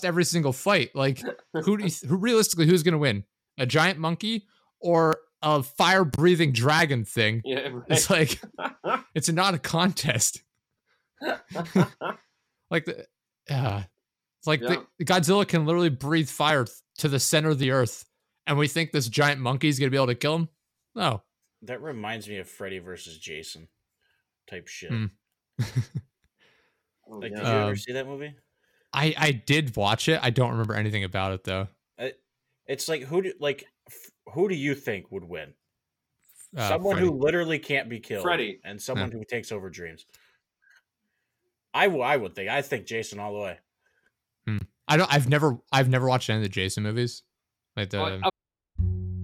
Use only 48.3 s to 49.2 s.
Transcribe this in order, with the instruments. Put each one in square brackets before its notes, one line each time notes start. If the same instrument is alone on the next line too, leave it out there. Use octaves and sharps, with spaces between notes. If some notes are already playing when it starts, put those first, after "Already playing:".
[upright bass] F#2